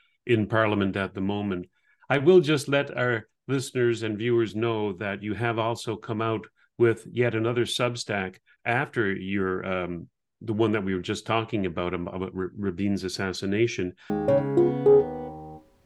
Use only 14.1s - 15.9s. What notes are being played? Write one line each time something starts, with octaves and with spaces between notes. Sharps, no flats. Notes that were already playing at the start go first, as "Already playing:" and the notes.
Already playing: D#2 G#3
C#3 C#5
B3 F4
D#2 G#4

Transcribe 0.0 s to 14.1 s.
in Parliament at the moment. I will just let our listeners and viewers know that you have also come out with yet another Substack after your um, the one that we were just talking about um, about Rabin's assassination,